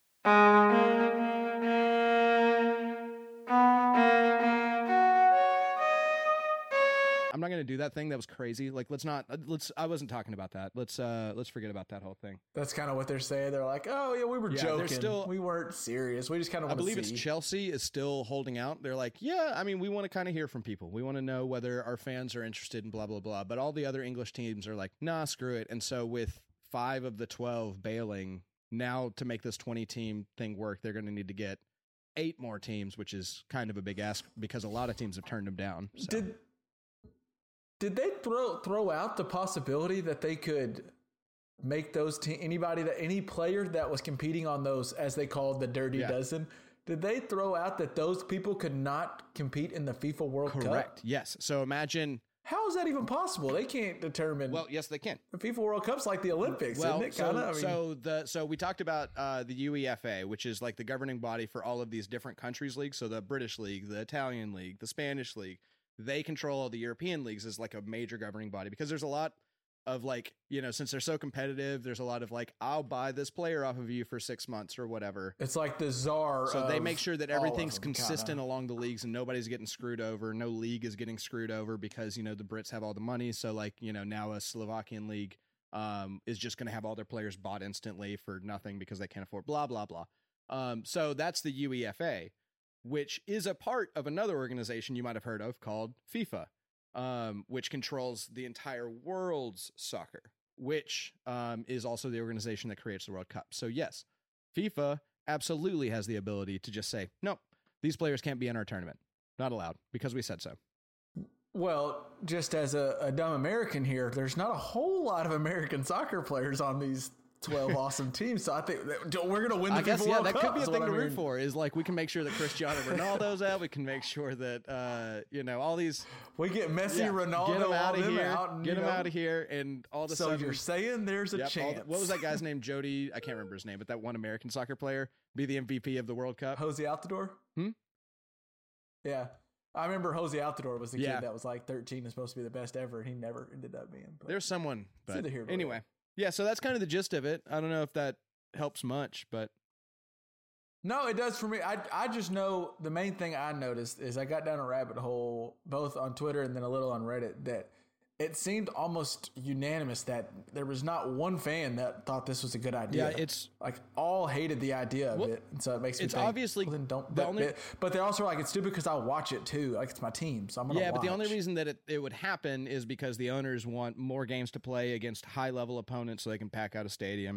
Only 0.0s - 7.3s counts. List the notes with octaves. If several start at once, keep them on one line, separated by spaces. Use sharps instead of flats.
G#3
A#3
A#3
A#3
B3
A#3
A#3
F#4
C#5
D#5
C#5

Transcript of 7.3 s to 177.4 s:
I'm not gonna do that thing. That was crazy. Like let's not uh, let's. I wasn't talking about that. Let's uh let's forget about that whole thing. That's kind of what they're saying. They're like, oh yeah, we were Yeah, joking. still- we weren't serious. We just kind of I believe see. it's Chelsea is still holding out. They're like, yeah, I mean, we want to kind of hear from people. We want to know whether our fans are interested in blah blah blah. But all the other English teams are like, nah, screw it. And so with five of the twelve bailing now to make this twenty team thing work, they're going to need to get eight more teams, which is kind of a big ask because a lot of teams have turned them down. So. Did did they throw throw out the possibility that they could make those te- anybody that any player that was competing on those as they called the dirty Yeah. dozen? Did they throw out that those people could not compete in the FIFA World Correct. Cup? Correct. Yes. So imagine. How is that even possible? They can't determine. Well, yes, they can. the FIFA World Cup's like the Olympics, well, isn't it? so, Kind of. I mean, so the so we talked about uh, the UEFA, which is like the governing body for all of these different countries' leagues. So the British league, the Italian league, the Spanish league. They control all the European leagues as like a major governing body because there's a lot of like you know since they're so competitive, there's a lot of like I'll buy this player off of you for six months or whatever. it's like the czar. So they make sure that everything's them, kinda. consistent along the leagues and nobody's getting screwed over. No league is getting screwed over because, you know, the Brits have all the money. So like, you know, now a Slovakian league um, is just going to have all their players bought instantly for nothing because they can't afford blah, blah, blah. Um, so that's the UEFA, which is a part of another organization you might have heard of called FIFA, um, which controls the entire world's soccer, which um, is also the organization that creates the World Cup. So yes, FIFA absolutely has the ability to just say, nope, these players can't be in our tournament. Not allowed because we said so. Well, just as a, a dumb American here, there's not a whole lot of American soccer players on these 12 awesome teams. So I think that we're going to win the I guess, yeah, that could be a thing to root for is like we can make sure that Cristiano Ronaldo's out. We can make sure that, uh, you know, all these. We get Messi, yeah, Ronaldo, get them out of here. out. And, get them know, out of here. And all of a So sudden. you're saying there's a Yep, chance. the- what was that guy's name? Jody. I can't remember his name, but that one American soccer player be the MVP of the World Cup. Jozy Altidore? Hmm? Yeah. I remember Jozy Altidore was the Yeah. kid that was like 13 and supposed to be the best ever, and he never ended up being. But There's someone, but anyway, yeah. So that's kind of the gist of it. I don't know if that helps much, but No, it does for me. I I just know the main thing I noticed is I got down a rabbit hole both on Twitter and then a little on Reddit that it seemed almost unanimous that there was not one fan that thought this was a good idea. Yeah, it's- like all hated the idea of Well, it, and so it makes me it's think, obviously well, then don't. the But, only- but they're also like it's stupid because I watch it too. Like it's my team, so I'm gonna. Yeah, but the only reason that it, it would happen is because the owners want more games to play against high level opponents so they can pack out a stadium